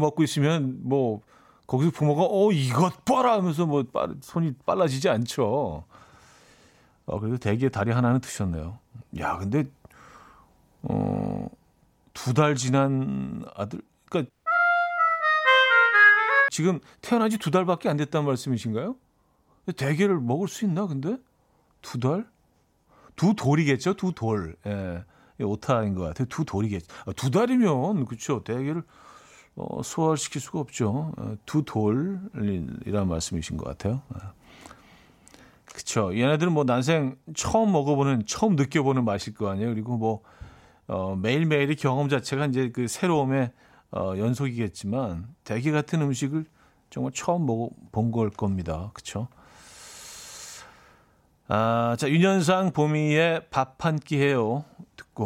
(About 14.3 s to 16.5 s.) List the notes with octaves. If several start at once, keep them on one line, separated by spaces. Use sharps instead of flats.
E5
F5
E5
D#5
C5
A#4
G#4
A4
C#5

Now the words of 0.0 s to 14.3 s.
먹고 있으면 뭐 거기서 부모가 어 이것 봐라 하면서 뭐 빠, 손이 빨라지지 않죠. 어 그래도 대기에 다리 하나는 드셨네요. 야 근데 어두 달 지난 아들 그러니까